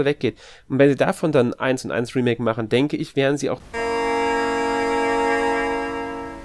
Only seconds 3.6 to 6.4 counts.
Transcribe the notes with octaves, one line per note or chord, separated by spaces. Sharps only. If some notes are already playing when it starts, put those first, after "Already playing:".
A#3 C#4 E4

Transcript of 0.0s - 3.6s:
weggeht. Und wenn sie davon dann eins und eins Remake machen, denke ich, werden sie auch